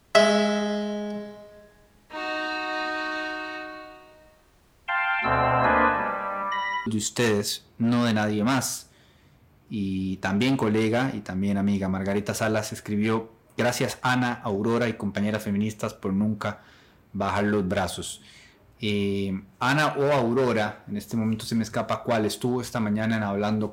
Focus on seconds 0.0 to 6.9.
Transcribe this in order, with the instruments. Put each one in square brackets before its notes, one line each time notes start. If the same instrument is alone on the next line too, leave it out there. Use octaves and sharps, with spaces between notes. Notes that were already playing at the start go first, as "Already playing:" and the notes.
[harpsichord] G#3 [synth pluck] E5
[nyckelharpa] D#4 F#4
[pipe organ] F5 G5 A5 C6
D2 B2 C4 E6
A#3 D4 B4 C5 D#5 G#5
G3
B5 A#6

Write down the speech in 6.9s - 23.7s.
de ustedes, no de nadie más. Y también colega y también amiga Margarita Salas escribió Gracias Ana, Aurora y compañeras feministas por nunca bajar los brazos. Eh, Ana o Aurora, en este momento se me escapa cuál, estuvo esta mañana en Hablando